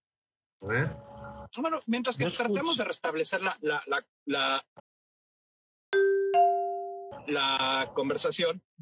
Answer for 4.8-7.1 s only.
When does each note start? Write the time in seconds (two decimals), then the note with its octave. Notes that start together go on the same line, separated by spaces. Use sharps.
5.93 G4
6.34 F5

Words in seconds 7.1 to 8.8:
la, conversación,